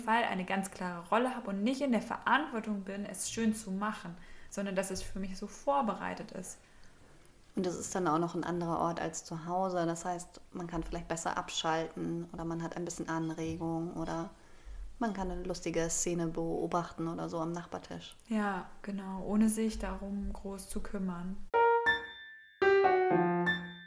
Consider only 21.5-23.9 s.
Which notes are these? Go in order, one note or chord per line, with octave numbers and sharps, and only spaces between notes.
A#4
A6
G4
F#4
F3
A6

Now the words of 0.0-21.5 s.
Fall eine ganz klare Rolle habe und nicht in der Verantwortung bin, es schön zu machen, sondern dass es für mich so vorbereitet ist. Und es ist dann auch noch ein anderer Ort als zu Hause. Das heißt, man kann vielleicht besser abschalten oder man hat ein bisschen Anregung oder man kann eine lustige Szene beobachten oder so am Nachbartisch. Ja, genau, ohne sich darum groß zu kümmern.